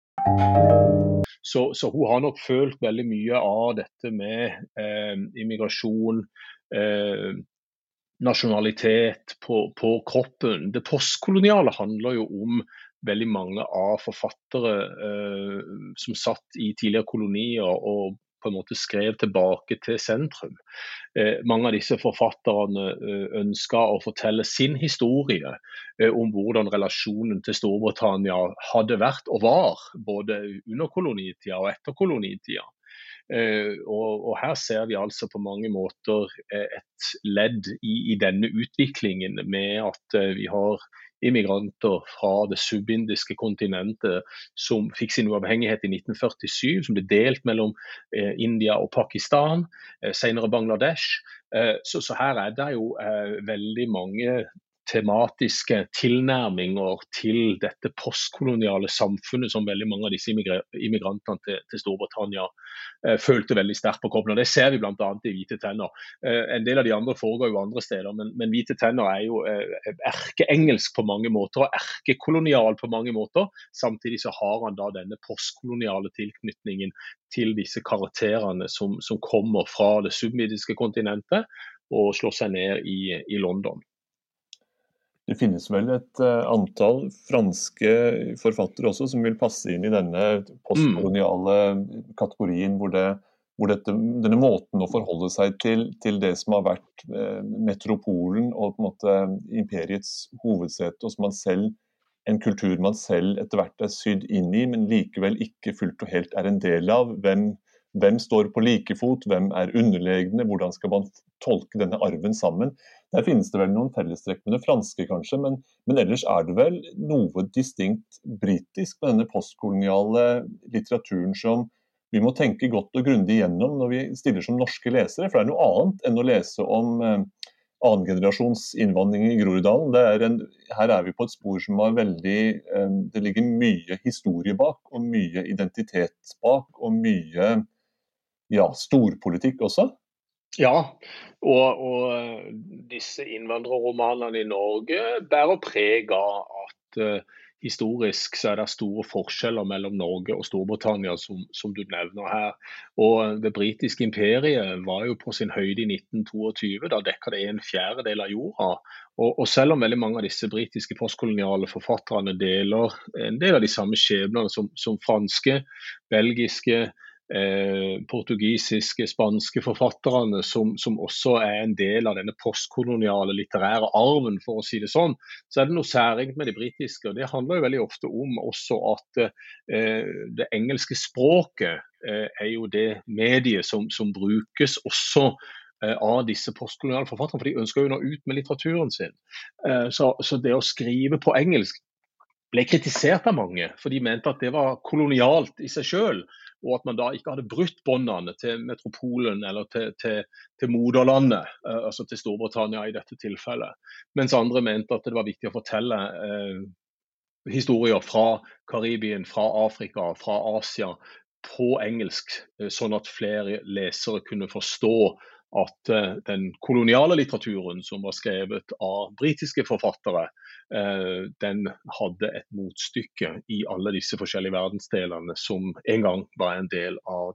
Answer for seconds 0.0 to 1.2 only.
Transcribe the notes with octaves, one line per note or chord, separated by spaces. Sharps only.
G5
G2 F5 G#5
F5 G#5
D#3 G#3 D#4 D5 F5
D#5
A#4 D5
G2